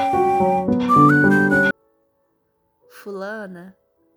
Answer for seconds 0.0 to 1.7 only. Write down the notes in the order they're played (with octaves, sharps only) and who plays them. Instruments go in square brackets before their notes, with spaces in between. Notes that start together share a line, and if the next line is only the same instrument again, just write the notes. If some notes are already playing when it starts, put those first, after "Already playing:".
Already playing: [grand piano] C#4 [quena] G5
[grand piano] F#4
F#3
B3
[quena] D6
[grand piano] D3
[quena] F#6
[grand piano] G3
[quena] G6
[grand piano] C#4 [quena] F#6